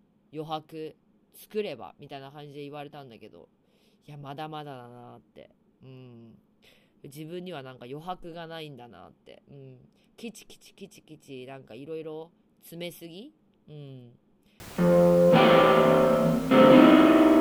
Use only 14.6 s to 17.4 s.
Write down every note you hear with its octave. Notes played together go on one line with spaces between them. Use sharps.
F2
E3 A#3 C4 C#5 G5
G2 D3 A3 C4
B3 D#4 E4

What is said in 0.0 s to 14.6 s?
余白作ればみたいな感じで言われたんだけどいやまだまだだなって。うん。自分にはなんか余白がないんだなって。うん。キチキチキチキチなんかいろいろ詰めすぎ？うん。